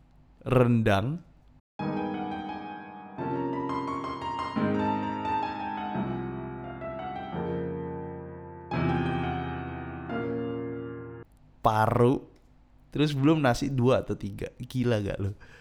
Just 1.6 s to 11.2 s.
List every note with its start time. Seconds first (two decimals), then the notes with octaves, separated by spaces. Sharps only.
1.79 G2 D#3 G#3 B3 G#5
1.97 G5
2.14 F#5
2.31 G5
2.49 G#5
3.18 C3 F3 A#3 C#4 A5
3.36 A#5
3.53 B5
3.69 C6
3.87 C#6
4.04 C6
4.22 A#5
4.39 C6
4.56 G#2 D#3 G#3 C4
4.74 A#5
4.79 A5
5.03 A#5
5.25 A5
5.43 G#5
5.60 G5
5.77 F#5
5.94 C2 C3 F3
6.64 F5
6.81 E5
6.99 F#5
7.16 G5
7.33 F2 C#3 F3 A#3
8.71 E2 C3 F3 G#5
8.89 G5
9.06 G5
9.23 F#5
10.09 A#2 F3 A#3 C#4 F5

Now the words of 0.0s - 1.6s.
rendang